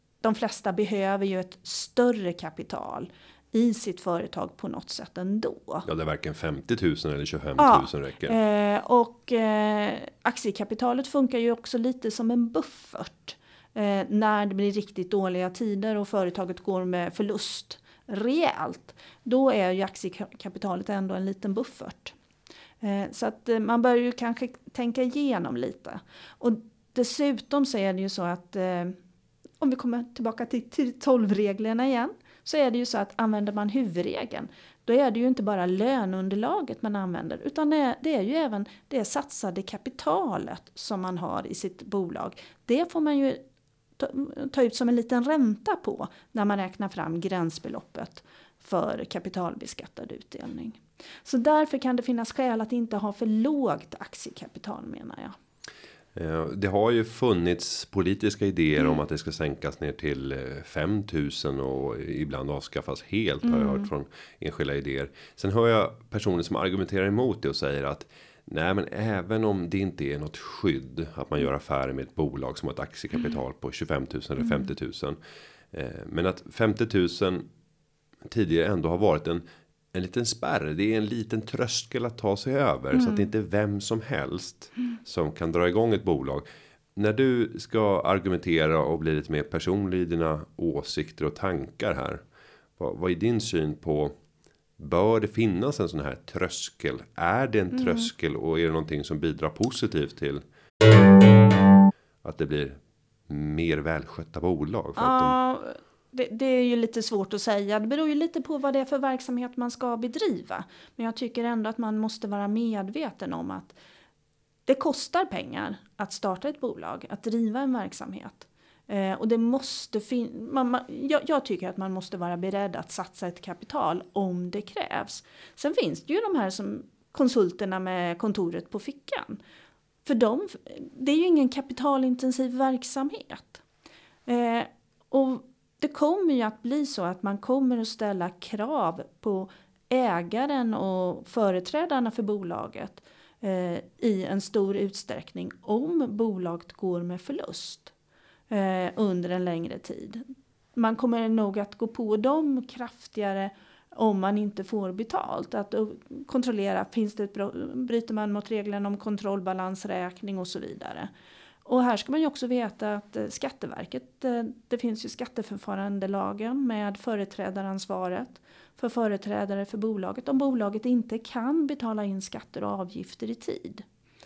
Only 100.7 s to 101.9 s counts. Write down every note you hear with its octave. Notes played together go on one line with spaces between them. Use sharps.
A2
G2
A2
G2